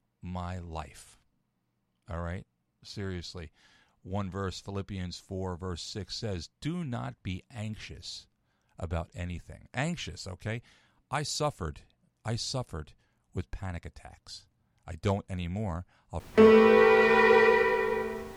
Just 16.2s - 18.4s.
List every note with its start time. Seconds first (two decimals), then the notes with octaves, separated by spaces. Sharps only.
16.38 A3 G4 A#4 B4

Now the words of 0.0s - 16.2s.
my life. All right? Seriously. One verse, Philippians 4, verse 6 says, Do not be anxious about anything. Anxious, okay? I suffered. I suffered with panic attacks. I don't anymore. I'll